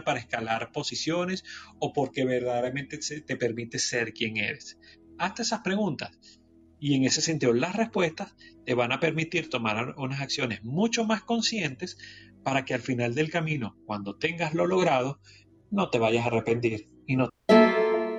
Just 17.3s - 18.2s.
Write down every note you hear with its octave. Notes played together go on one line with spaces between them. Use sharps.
A#3 F4 F#4 A4 E5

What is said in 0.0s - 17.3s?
para escalar posiciones o porque verdaderamente te permite ser quien eres. Hazte esas preguntas y en ese sentido las respuestas te van a permitir tomar unas acciones mucho más conscientes para que al final del camino, cuando tengas lo logrado, no te vayas a arrepentir y no